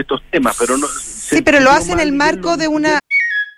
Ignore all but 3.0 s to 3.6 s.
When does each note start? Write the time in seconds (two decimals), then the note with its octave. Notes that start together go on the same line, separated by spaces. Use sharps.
3.11 C#7
3.20 A#6
3.30 G#6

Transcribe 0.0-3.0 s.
estos temas, pero no Sí, pero lo hace en el marco de una...